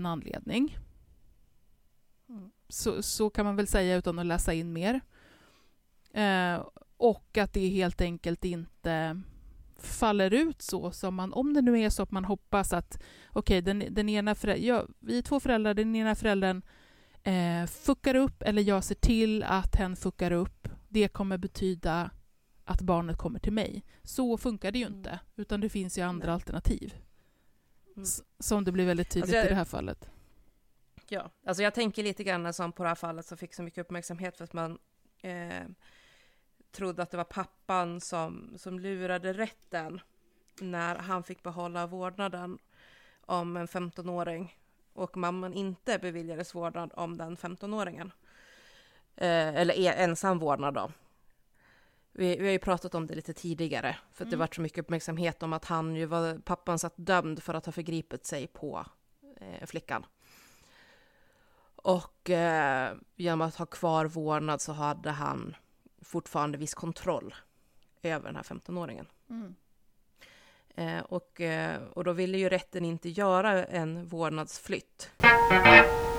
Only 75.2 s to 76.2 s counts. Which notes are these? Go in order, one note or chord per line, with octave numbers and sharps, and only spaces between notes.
A#3
F#3
A2